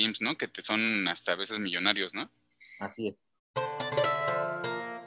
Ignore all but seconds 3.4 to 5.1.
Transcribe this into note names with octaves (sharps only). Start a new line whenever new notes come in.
D3 C5
D5
D3
D5
E5
F3
A#3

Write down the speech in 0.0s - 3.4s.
IMSS, ¿no? Que te son hasta a veces millonarios, ¿no? Así es.